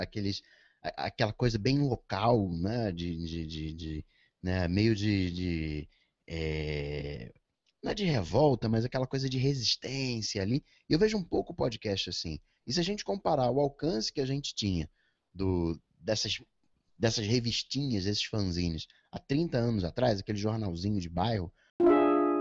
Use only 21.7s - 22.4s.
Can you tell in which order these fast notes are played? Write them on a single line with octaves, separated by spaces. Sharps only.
F4 D4 E5 G#4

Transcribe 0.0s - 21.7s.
Aqueles, a- aquela coisa bem local, né? De, de, de, de, né? meio de, de é, não é de revolta, mas aquela coisa de resistência ali. Eu vejo um pouco o podcast assim. E se a gente comparar o alcance que a gente tinha do, dessas, dessas revistinhas, esses fanzines, há 30 anos atrás, aquele jornalzinho de bairro,